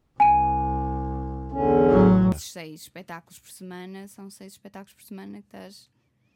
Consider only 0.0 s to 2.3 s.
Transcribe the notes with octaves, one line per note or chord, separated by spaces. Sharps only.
C2 G#5 D#7
E2 D3 C#4
A1 F#3